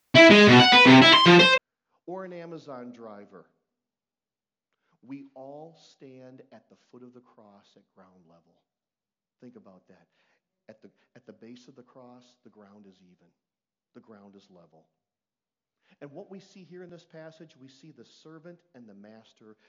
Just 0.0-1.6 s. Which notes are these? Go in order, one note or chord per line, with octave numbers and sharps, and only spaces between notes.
E4
G#3
B2
F#5
B4
C3
E4
C6
F3
C5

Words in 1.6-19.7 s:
or an Amazon driver. We all stand at the foot of the cross at ground level. Think about that. At the, at the base of the cross, the ground is even, the ground is level. And what we see here in this passage, we see the servant and the master